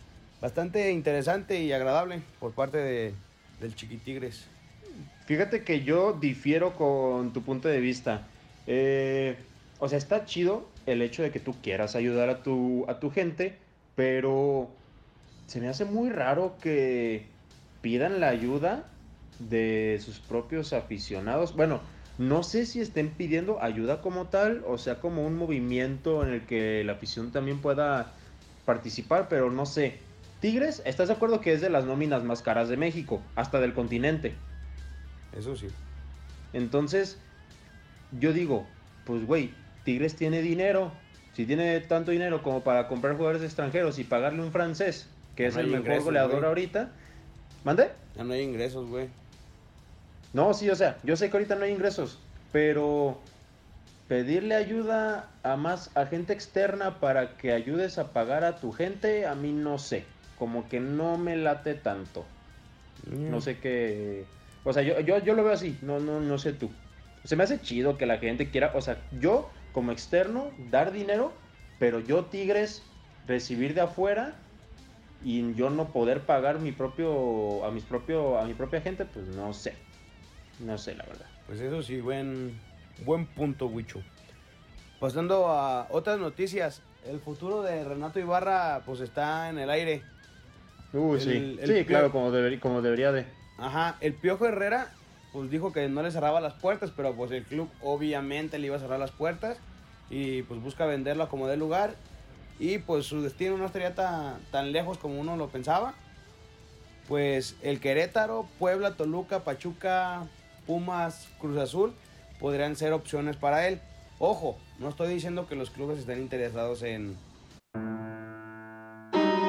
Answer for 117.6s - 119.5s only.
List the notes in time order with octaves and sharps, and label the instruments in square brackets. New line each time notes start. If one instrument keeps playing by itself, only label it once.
[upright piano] A2
[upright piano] F#3 G3 [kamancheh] D#4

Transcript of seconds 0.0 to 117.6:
bastante interesante y agradable por parte de, del Chiquitigres. Fíjate que yo difiero con tu punto de vista. Eh, o sea, está chido el hecho de que tú quieras ayudar a tu, a tu gente, pero se me hace muy raro que pidan la ayuda de sus propios aficionados. Bueno, no sé si estén pidiendo ayuda como tal, o sea, como un movimiento en el que la afición también pueda participar, pero no sé. Tigres, ¿estás de acuerdo que es de las nóminas más caras de México, hasta del continente? Eso sí. Entonces, yo digo, pues güey, Tigres tiene dinero. Si tiene tanto dinero como para comprar jugadores extranjeros y pagarle un francés, que es el mejor ingresos, goleador ahorita. ¿Mande? Ya no hay ingresos, güey. No, sí, o sea, yo sé que ahorita no hay ingresos, pero pedirle ayuda a más a gente externa para que ayudes a pagar a tu gente, a mí no sé, como que no me late tanto. Mm. No sé qué O sea, yo, yo, yo lo veo así, no, no, no sé tú. Se me hace chido que la gente quiera, o sea, yo como externo dar dinero, pero yo Tigres recibir de afuera y yo no poder pagar mi propio a mis propio a mi propia gente, pues no sé. No sé, la verdad. Pues eso sí, buen, buen punto, Wicho. Pasando a otras noticias, el futuro de Renato Ibarra pues está en el aire. Uy, El- sí. el sí, claro, como, debería como debería de. Ajá, el Piojo Herrera pues dijo que no le cerraba las puertas, pero pues el club obviamente le iba a cerrar las puertas y pues busca venderlo a como dé lugar y pues su destino no estaría tan, tan lejos como uno lo pensaba. Pues el Querétaro, Puebla, Toluca, Pachuca, Pumas, Cruz Azul podrían ser opciones para él. Ojo, no estoy diciendo que los clubes estén interesados en.